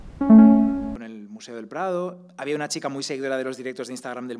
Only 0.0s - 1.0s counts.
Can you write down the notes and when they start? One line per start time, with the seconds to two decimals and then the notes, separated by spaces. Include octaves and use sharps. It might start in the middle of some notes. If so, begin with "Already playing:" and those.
0.21 C#4
0.29 A3
0.38 C#4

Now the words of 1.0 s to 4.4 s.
en el Museo del Prado. Había una chica muy seguidora de los directos de Instagram del